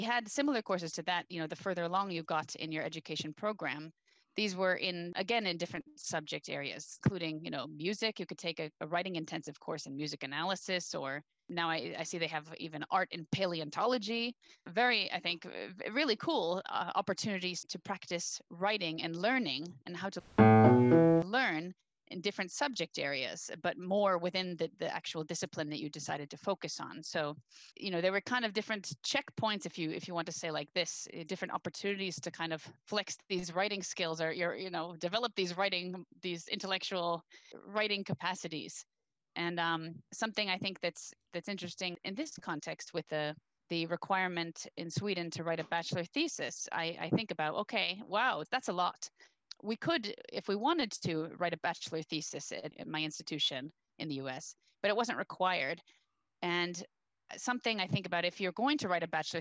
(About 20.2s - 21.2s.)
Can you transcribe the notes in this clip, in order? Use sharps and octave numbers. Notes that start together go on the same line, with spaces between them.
A2
B2
E3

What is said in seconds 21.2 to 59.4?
learn in different subject areas, but more within the, the actual discipline that you decided to focus on. So, you know, there were kind of different checkpoints, if you if you want to say like this, eh, different opportunities to kind of flex these writing skills or your, you know, develop these writing, these intellectual writing capacities. And um, something I think that's that's interesting in this context with the the requirement in Sweden to write a bachelor thesis, I, I think about okay, wow, that's a lot. We could, if we wanted to, write a bachelor thesis at, at my institution in the U.S., but it wasn't required. And something I think about if you're going to write a bachelor